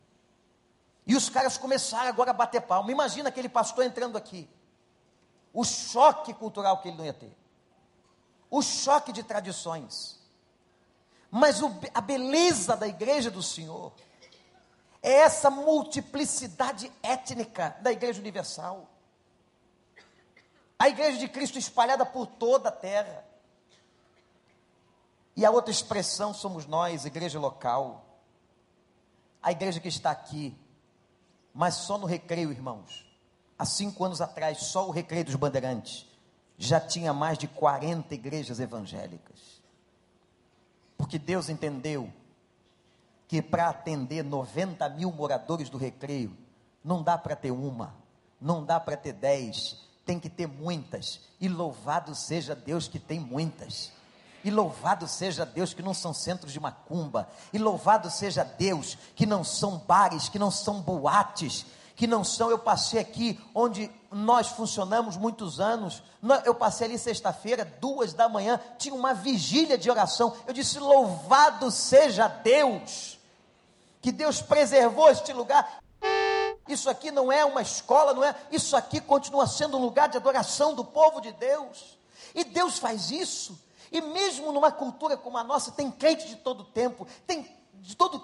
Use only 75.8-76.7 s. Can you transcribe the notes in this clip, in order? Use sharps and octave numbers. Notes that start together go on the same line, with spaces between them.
G4 A4